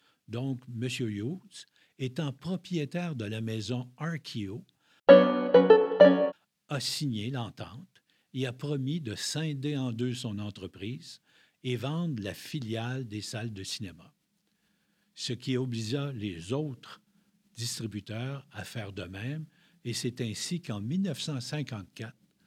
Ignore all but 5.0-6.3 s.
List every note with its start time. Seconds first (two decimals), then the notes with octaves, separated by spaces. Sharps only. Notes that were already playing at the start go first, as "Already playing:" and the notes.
5.09 F#3 B3 D4 C#5
5.54 F#3 C#4 B4
5.70 A4
6.00 F#3 D5
6.04 C#4